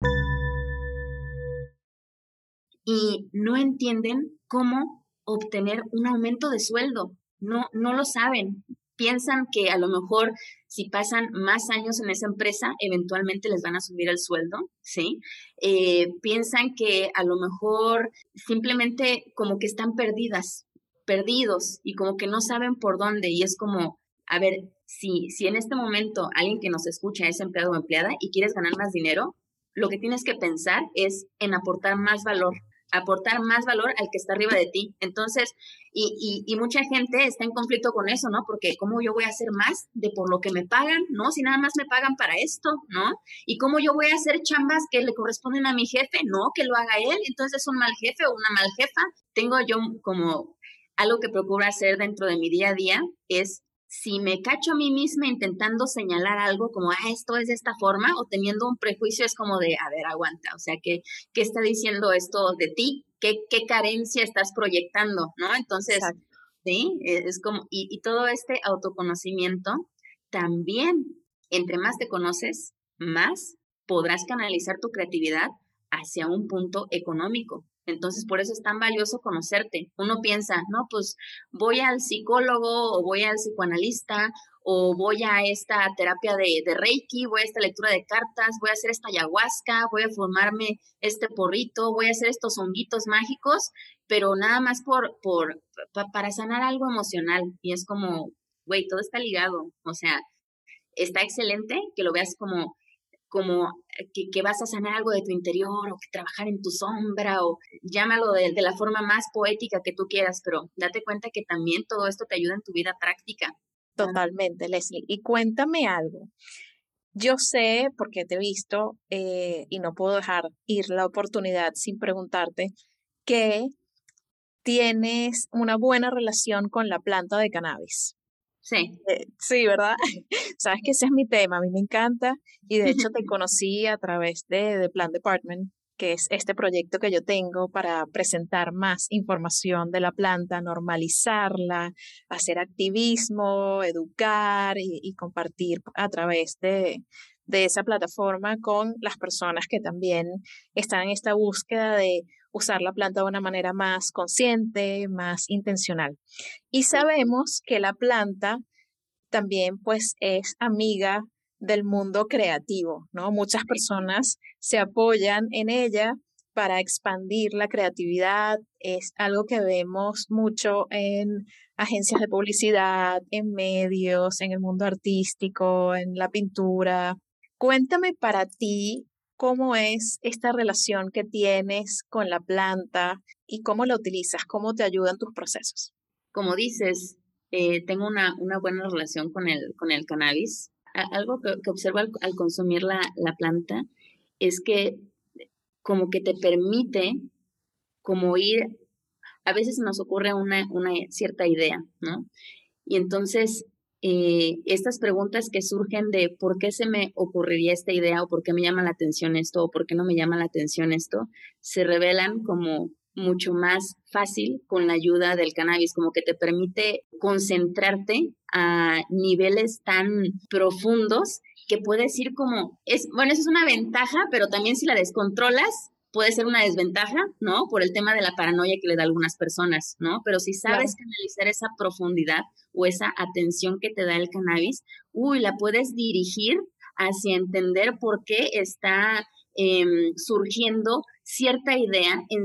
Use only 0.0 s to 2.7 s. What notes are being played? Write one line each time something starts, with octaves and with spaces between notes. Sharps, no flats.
C2 C#3 B4 A6